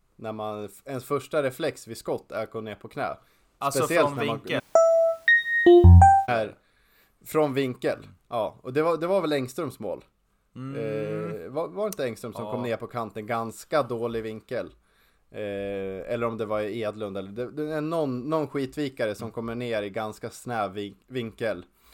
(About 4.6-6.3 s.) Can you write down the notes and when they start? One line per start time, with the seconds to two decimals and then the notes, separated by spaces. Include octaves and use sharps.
4.75 E5
5.28 A#6
5.66 F4
5.84 F2
6.02 G5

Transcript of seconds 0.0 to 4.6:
När man, ens första reflex vid skott är att gå ner på knä Alltså Speciellt från när man- vinkel.